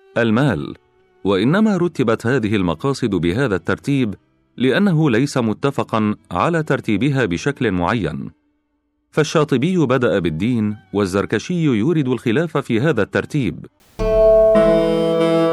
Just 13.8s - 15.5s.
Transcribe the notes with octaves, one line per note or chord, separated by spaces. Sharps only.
D1 A3
E3 G#3
E3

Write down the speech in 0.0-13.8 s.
المال. وإنما رتبت هذه المقاصد بهذا الترتيب لأنه ليس متفقا على ترتيبها بشكل معين. فالشاطبي بدأ بالدين والزركشي يورد الخلاف في هذا الترتيب.